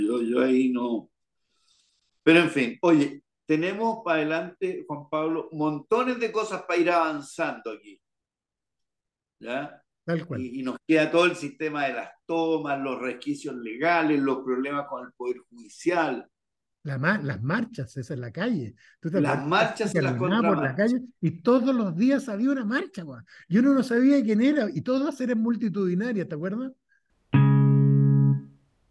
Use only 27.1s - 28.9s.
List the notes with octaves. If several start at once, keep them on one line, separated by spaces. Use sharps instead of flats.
C#3 G#3